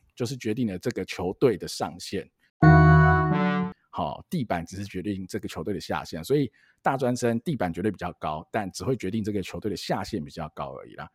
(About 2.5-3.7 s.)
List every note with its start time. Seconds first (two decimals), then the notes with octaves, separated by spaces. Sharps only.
2.63 E2 D#3 E4 F#4 F5 F#5
3.31 D3 F#3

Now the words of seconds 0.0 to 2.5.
就是决定了这个球队的上限。